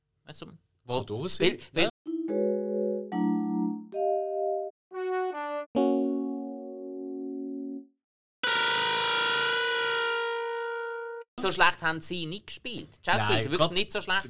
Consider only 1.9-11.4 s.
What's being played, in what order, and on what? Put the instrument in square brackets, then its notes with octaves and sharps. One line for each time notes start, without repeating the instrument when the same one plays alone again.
[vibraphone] D#4 E4
G#3 F#4 G#4 B4 C#5
F#3 A3 D4 E4 A#5
G4 D#5 F5
[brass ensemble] F#4
D4
[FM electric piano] A#3 C#4 F#4
[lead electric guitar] A#4 B4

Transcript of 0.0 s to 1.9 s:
Also, durchaus weil, weil ja.